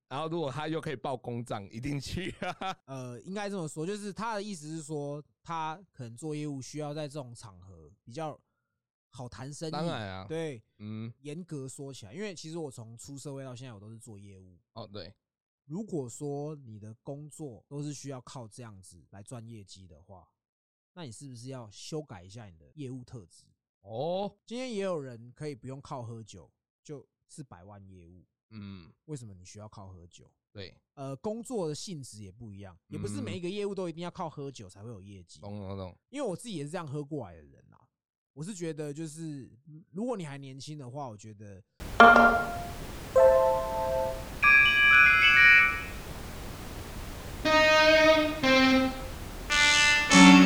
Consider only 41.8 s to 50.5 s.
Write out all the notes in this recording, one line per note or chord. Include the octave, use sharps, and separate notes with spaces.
A#3
F5
C5 E5 A5
D6 G#6 D7 D#7
F#7
E6 F#6 D#7
E6 C7
C#7 E7 F#7
A#6 D7
D#4
C4
D4
F#3 C#4 D4 A4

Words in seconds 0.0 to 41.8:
然后如果他又可以报公账，一定去啊。呃，应该这么说，就是他的意思是说，他可能做业务需要在这种场合比较好谈生意。当然啊，，对，嗯，严格说起来，因为其实我从出社会到现在，我都是做业务。哦，对，如果说你的工作都是需要靠这样子来赚业绩的话，那你是不是要修改一下你的业务特质？哦，今天也有人可以不用靠喝酒，就是百万业务，嗯，为什么你需要靠喝酒？对，呃，工作的性质也不一样，也不是嗯每一个业务都一定要靠喝酒才会有业绩。懂懂懂，因为我自己也是这样喝过来的人啦。我是觉得，就是嗯如果你还年轻的话，我觉得